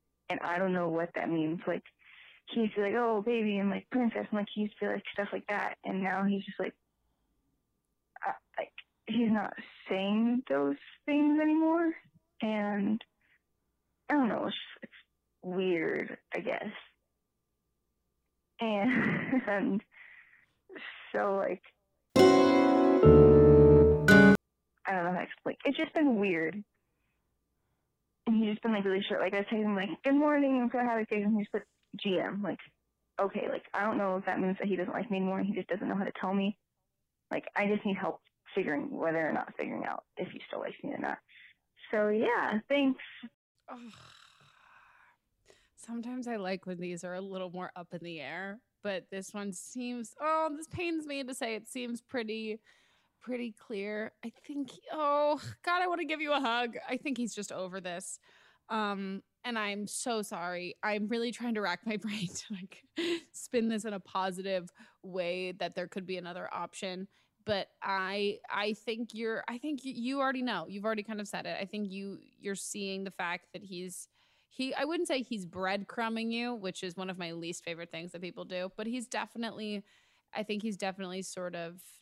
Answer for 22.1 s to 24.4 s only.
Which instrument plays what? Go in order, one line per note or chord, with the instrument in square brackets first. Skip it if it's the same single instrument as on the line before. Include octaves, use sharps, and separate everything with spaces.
[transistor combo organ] B3 C#4 E4 [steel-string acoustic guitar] F#4 C5
[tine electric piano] D#2 A4 [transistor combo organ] D3 D#3 A3
[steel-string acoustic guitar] C#3 G#3 [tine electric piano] G3 F#6